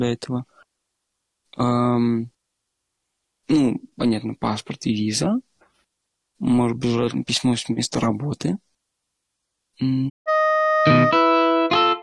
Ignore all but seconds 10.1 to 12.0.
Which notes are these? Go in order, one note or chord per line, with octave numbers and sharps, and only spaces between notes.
D#5
B2 D#3
E4 B4
F4 G#4 A4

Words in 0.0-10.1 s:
до этого. Ну, понятно, паспорт и виза. Может быть, желательно письмо с места работы.